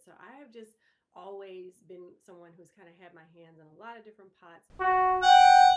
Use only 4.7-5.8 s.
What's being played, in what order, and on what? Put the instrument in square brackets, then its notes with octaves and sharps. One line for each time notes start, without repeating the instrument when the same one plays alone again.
[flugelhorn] F#4
[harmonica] F#5 [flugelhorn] G5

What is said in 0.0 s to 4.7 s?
So I have just always been someone who's kind of had my hands in a lot of different pots